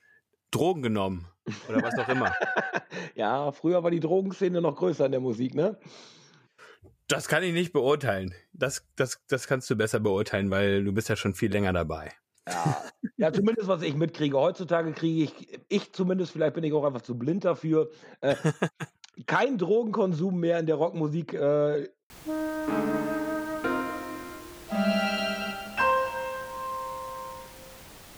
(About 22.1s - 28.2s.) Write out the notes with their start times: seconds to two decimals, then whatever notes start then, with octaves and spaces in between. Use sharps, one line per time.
22.26 D#4
22.68 D3 G#3 A3
23.64 C4 F4 A#4
24.71 G3 G#3 E5 G5 F6
25.77 C5 A#5 C6 G6 E7